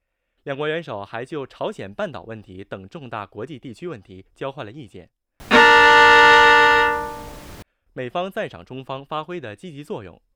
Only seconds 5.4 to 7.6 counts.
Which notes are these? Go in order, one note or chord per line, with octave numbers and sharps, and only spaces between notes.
D4 A#4